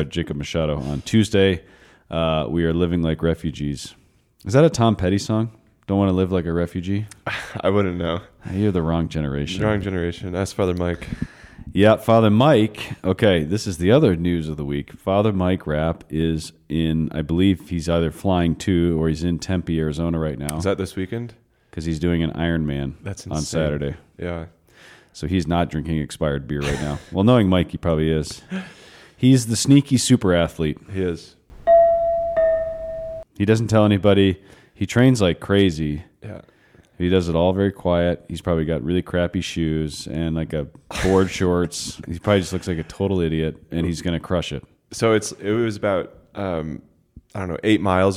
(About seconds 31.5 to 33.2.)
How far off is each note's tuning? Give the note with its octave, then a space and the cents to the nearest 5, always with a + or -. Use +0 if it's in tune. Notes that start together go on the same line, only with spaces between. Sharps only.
E5 +35
E5 -25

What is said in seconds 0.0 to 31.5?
Jacob Machado on Tuesday. Uh, we are living like refugees. Is that a Tom Petty song? Don't want to live like a refugee. I wouldn't know. You're the wrong generation. Wrong generation. Ask Father Mike. Yeah, Father Mike. Okay, this is the other news of the week. Father Mike Rapp is in, I believe he's either flying to or he's in Tempe, Arizona right now Is that this weekend? because he's doing an Ironman That's on. Saturday. Yeah. So he's not drinking expired beer right now. well, knowing Mike, he probably is. He's the sneaky super athlete. He is.